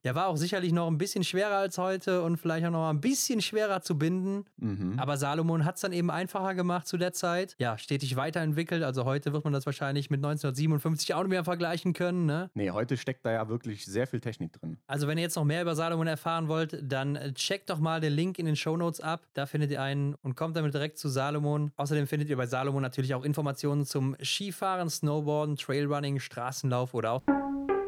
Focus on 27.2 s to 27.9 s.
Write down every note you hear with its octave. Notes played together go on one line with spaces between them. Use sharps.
C#4
G4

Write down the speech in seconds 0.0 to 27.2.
Ja, war auch sicherlich noch ein bisschen schwerer als heute und vielleicht auch noch ein bisschen schwerer zu binden. Mhm. Aber Salomon hat es dann eben einfacher gemacht zu der Zeit. Ja, stetig weiterentwickelt. Also heute wird man das wahrscheinlich mit 1957 auch nicht mehr vergleichen können. Ne? Nee, heute steckt da ja wirklich sehr viel Technik drin. Also wenn ihr jetzt noch mehr über Salomon erfahren wollt, dann äh, checkt doch mal den Link in den Shownotes ab. Da findet ihr einen und kommt damit direkt zu Salomon. Außerdem findet ihr bei Salomon natürlich auch Informationen zum Skifahren, Snowboarden, Trailrunning, Straßenlauf oder auch